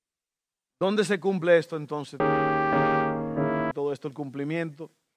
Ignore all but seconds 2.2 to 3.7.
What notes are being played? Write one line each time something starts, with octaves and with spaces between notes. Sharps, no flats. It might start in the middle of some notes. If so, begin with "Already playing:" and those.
Already playing: D#3 A#3 C#4 G4 G#4
D#3 A#3 C#4 G#4
D#3 A#3 C#4 E4 G#4